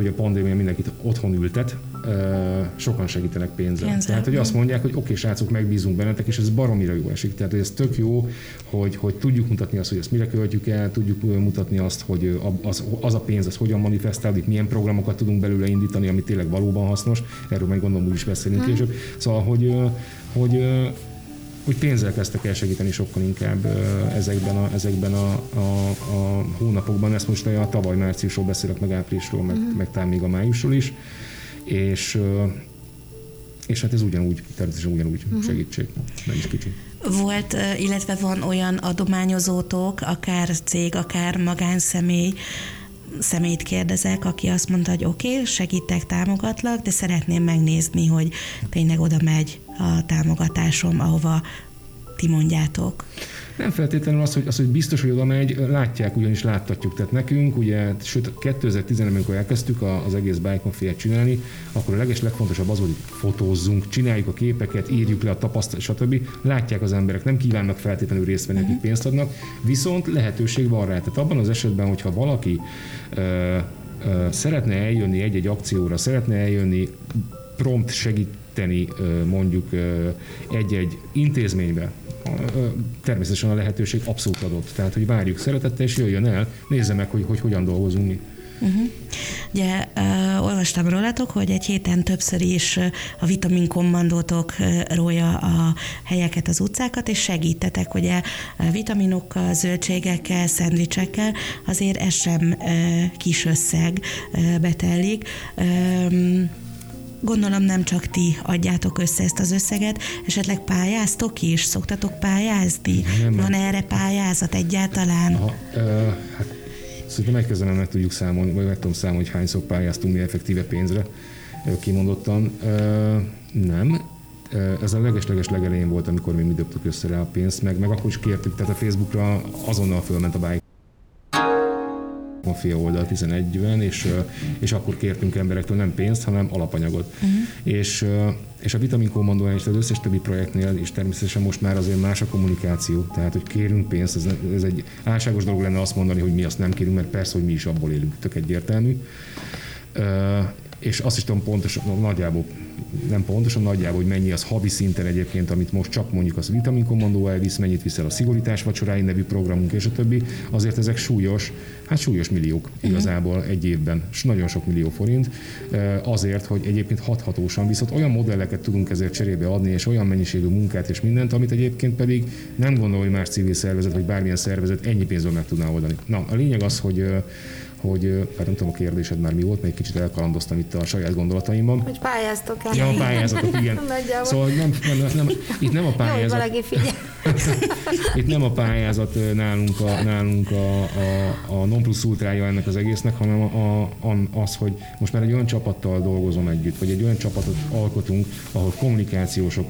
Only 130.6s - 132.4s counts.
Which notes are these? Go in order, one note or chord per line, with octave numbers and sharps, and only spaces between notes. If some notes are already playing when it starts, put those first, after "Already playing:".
A#3 C#4 D#4 F4 F#4 G#4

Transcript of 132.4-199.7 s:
Mafia oldal 11-ben, és, és akkor kértünk emberektől nem pénzt, hanem alapanyagot. Uh-huh. És, és a Vitamin Commando és az összes többi projektnél, és természetesen most már azért más a kommunikáció, tehát hogy kérünk pénzt, ez, ez egy álságos dolog lenne azt mondani, hogy mi azt nem kérünk, mert persze, hogy mi is abból élünk, tök egyértelmű és azt is tudom pontosan, nagyjából nem pontosan nagyjából, hogy mennyi az havi szinten egyébként, amit most csak mondjuk az Vitamin Commando elvisz, mennyit viszel a szigorítás vacsorái nevű programunk és a többi, azért ezek súlyos, hát súlyos milliók uh-huh. igazából egy évben, és nagyon sok millió forint, azért, hogy egyébként hathatósan viszont olyan modelleket tudunk ezért cserébe adni, és olyan mennyiségű munkát és mindent, amit egyébként pedig nem gondol, hogy más civil szervezet vagy bármilyen szervezet ennyi pénzből meg tudná oldani. Na, a lényeg az, hogy hogy, hát nem tudom, a kérdésed már mi volt, mert egy kicsit elkalandoztam itt a saját gondolataimban. Hogy pályáztok el. Ja, a pályázatok, igen. szóval nem, nem, nem, itt nem a pályázat. Jó, valaki figyel. itt nem a pályázat nálunk, a, nálunk a, a, a non plus ultrája ennek az egésznek, hanem a, a, az, hogy most már egy olyan csapattal dolgozom együtt, vagy egy olyan csapatot alkotunk, ahol kommunikációsok